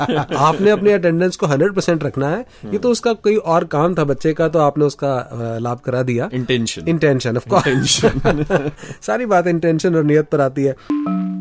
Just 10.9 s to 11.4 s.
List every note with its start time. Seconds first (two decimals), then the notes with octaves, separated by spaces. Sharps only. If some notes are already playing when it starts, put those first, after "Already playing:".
Already playing: D4
11.06 F#3